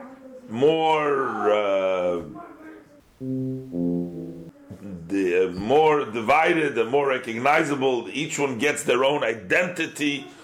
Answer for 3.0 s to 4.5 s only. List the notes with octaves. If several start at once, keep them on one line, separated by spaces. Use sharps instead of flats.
C3
F2
E3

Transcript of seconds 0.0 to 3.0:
more. Uh,